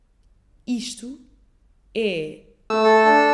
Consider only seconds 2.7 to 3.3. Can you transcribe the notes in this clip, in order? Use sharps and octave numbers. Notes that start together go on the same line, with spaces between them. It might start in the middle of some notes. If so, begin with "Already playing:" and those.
Already playing: A3 E6
A4
D4